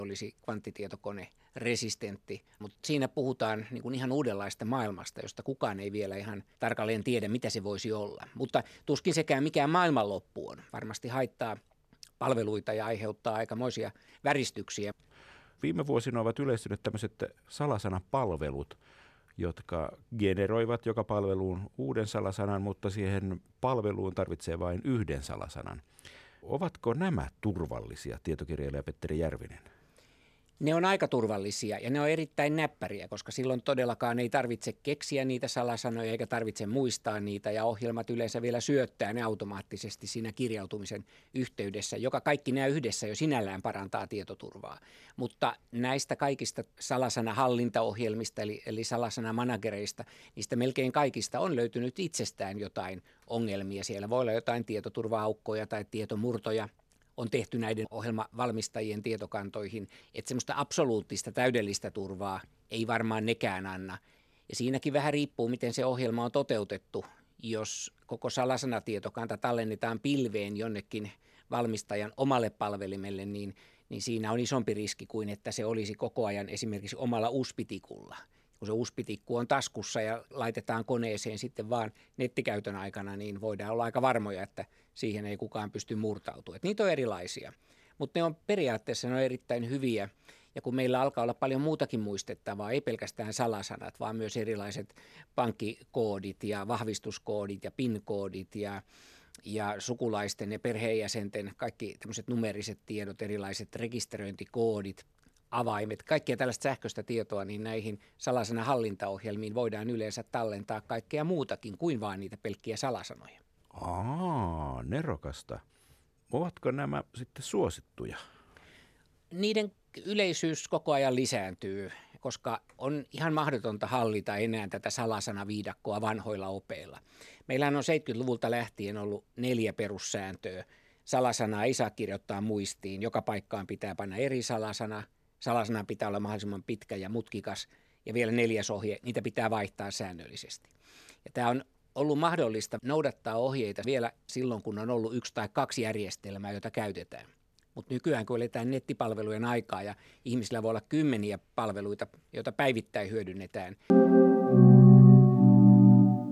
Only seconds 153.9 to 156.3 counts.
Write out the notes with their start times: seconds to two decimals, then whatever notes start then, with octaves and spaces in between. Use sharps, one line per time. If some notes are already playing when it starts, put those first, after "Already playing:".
Already playing: F#3 A3 C4 G4 C5
154.48 C3 G3 B3 F#4
155.33 B2 G3 B3 D4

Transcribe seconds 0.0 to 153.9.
olisi kvanttitietokone resistentti, mutta siinä puhutaan niin kuin ihan uudenlaista maailmasta, josta kukaan ei vielä ihan tarkalleen tiedä, mitä se voisi olla. Mutta tuskin sekään mikään maailmanloppu on. Varmasti haittaa palveluita ja aiheuttaa aikamoisia väristyksiä. Viime vuosina ovat yleistyneet tämmöiset salasanapalvelut, jotka generoivat joka palveluun uuden salasanan, mutta siihen palveluun tarvitsee vain yhden salasanan. Ovatko nämä turvallisia, tietokirjailija Petteri Järvinen? Ne on aika turvallisia ja ne on erittäin näppäriä, koska silloin todellakaan ei tarvitse keksiä niitä salasanoja eikä tarvitse muistaa niitä ja ohjelmat yleensä vielä syöttää ne automaattisesti siinä kirjautumisen yhteydessä, joka kaikki nämä yhdessä jo sinällään parantaa tietoturvaa. Mutta näistä kaikista salasanahallintaohjelmista eli, eli salasanamanagereista, niistä melkein kaikista on löytynyt itsestään jotain ongelmia. Siellä voi olla jotain tietoturva-aukkoja tai tietomurtoja– on tehty näiden ohjelmavalmistajien tietokantoihin, että semmoista absoluuttista täydellistä turvaa ei varmaan nekään anna. Ja siinäkin vähän riippuu, miten se ohjelma on toteutettu. Jos koko salasanatietokanta tallennetaan pilveen jonnekin valmistajan omalle palvelimelle, niin, niin siinä on isompi riski kuin että se olisi koko ajan esimerkiksi omalla uspitikulla– kun se uspitikku on taskussa ja laitetaan koneeseen sitten vaan nettikäytön aikana, niin voidaan olla aika varmoja, että siihen ei kukaan pysty murtautumaan. niitä on erilaisia, mutta ne on periaatteessa ne on erittäin hyviä. Ja kun meillä alkaa olla paljon muutakin muistettavaa, ei pelkästään salasanat, vaan myös erilaiset pankkikoodit ja vahvistuskoodit ja PIN-koodit ja ja sukulaisten ja perheenjäsenten kaikki tämmöiset numeriset tiedot, erilaiset rekisteröintikoodit, avaimet, kaikkia tällaista sähköistä tietoa, niin näihin salasana hallintaohjelmiin voidaan yleensä tallentaa kaikkea muutakin kuin vain niitä pelkkiä salasanoja. Aa, nerokasta. Ovatko nämä sitten suosittuja? Niiden yleisyys koko ajan lisääntyy, koska on ihan mahdotonta hallita enää tätä salasanaviidakkoa vanhoilla opeilla. Meillähän on 70-luvulta lähtien ollut neljä perussääntöä. Salasanaa ei saa kirjoittaa muistiin, joka paikkaan pitää panna eri salasana, salasana pitää olla mahdollisimman pitkä ja mutkikas, ja vielä neljäs ohje, niitä pitää vaihtaa säännöllisesti. Ja tämä on ollut mahdollista noudattaa ohjeita vielä silloin, kun on ollut yksi tai kaksi järjestelmää, joita käytetään. Mutta nykyään, kun eletään nettipalvelujen aikaa ja ihmisillä voi olla kymmeniä palveluita, joita päivittäin hyödynnetään,